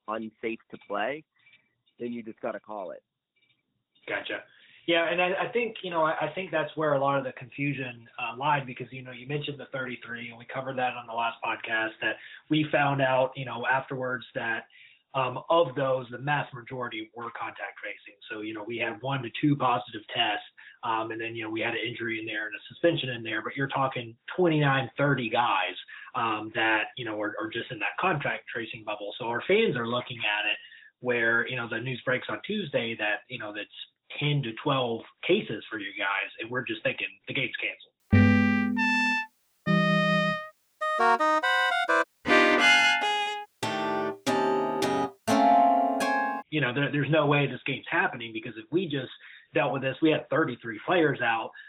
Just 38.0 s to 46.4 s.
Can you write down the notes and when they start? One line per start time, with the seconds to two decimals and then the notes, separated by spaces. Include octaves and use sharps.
38.13 G2 G#3 B3 G4
38.78 A5
39.67 E3 G3 D#5
40.82 D#5
40.99 A#3 F#4 A#4
41.20 D#4 D#5
41.43 C5 F#5 B5
41.71 F5 F#5
41.89 E4 B4 C5 D5
42.26 B3 D4 D#4 F4 G4 D#5
42.60 F5 G#5 A5 F#6
43.01 G#4
43.63 A2 D#3 A3 D4 G4
44.27 D#2 C3 C#4 E4 D#5 A5
44.82 F#2 A2 C#3 B3 D#5 G#5
45.27 A3 A#3 C4 C#4 F4
46.00 C5 C#5 G5 G#5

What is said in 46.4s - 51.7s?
You know, there, there's no way this game's happening because if we just dealt with this, we had 33 players out